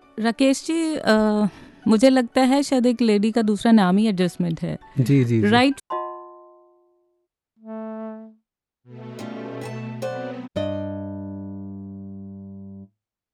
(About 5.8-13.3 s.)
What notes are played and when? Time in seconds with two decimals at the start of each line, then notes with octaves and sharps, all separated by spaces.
5.90 F4 D#5 F#5 A5 C6
7.59 A3
8.83 B2 A3
9.19 G3 C#4 F4
9.61 E5 G#5 A5
10.02 F#3 B3 C4 C5 D5 F#5
10.56 G2 D4 D#5